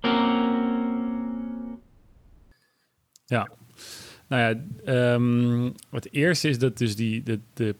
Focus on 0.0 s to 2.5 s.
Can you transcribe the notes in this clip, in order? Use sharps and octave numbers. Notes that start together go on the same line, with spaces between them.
A#3 C4 C#4 F#4 A#4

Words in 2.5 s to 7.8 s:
Ja, nou ja, um, het eerste is dat dus die, de, de